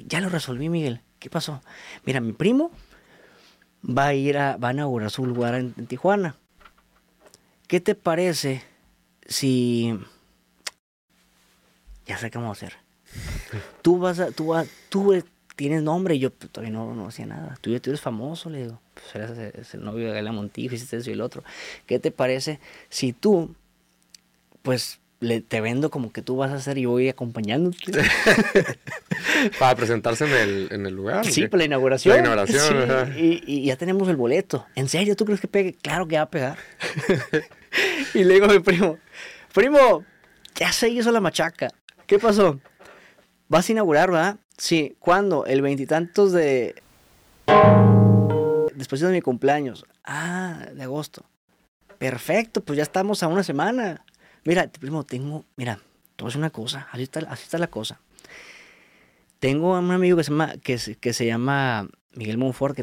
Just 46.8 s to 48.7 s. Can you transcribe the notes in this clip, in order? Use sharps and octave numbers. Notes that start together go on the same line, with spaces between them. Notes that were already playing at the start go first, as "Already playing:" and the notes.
D3 D#3 G#3
A2 E3 G3
A#4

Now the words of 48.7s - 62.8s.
después de mi cumpleaños. Ah, de agosto. Perfecto, pues ya estamos a una semana. Mira, primo, tengo... Mira, a decir una cosa. Así está, así está la cosa. Tengo a un amigo que se llama, que, se- que se llama Miguel Monfort, que